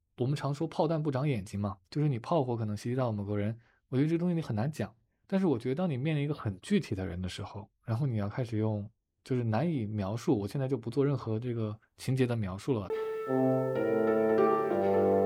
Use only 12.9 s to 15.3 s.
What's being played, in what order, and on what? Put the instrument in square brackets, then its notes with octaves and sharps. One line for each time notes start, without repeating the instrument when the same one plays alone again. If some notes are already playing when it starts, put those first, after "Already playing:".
Already playing: [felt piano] A4
[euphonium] C3
[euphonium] A2 [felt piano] A#4
[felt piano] A4
A4
G4
[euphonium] G2 [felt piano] F4
[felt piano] A4